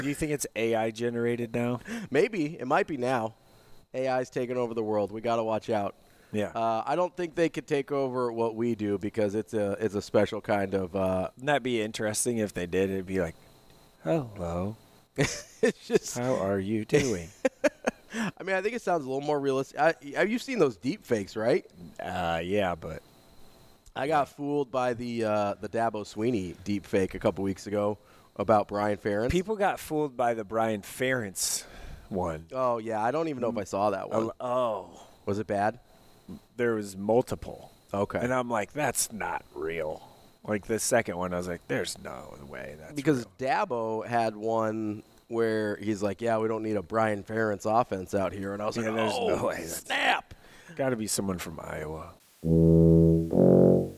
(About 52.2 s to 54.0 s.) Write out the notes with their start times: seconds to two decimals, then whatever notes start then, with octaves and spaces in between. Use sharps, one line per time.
52.45 E2
53.31 F#1